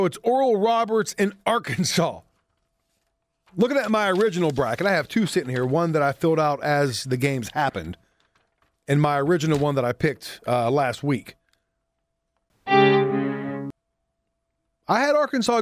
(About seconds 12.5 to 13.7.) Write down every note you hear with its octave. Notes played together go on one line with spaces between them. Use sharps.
C#3 G#3 G4
C#3 G#3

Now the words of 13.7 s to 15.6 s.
I had Arkansas